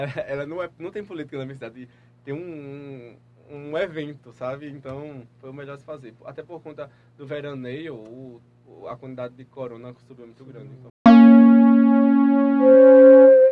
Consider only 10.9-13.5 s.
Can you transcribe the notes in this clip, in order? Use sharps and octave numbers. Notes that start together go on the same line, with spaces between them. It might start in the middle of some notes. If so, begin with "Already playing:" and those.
A#3 C#4
C5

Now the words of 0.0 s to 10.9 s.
Ela não, é, não tem política na minha cidade. Tem um, um evento, sabe? Então foi o melhor se fazer. Até por conta do veraneio, o, o- a quantidade de corona subiu muito grande, então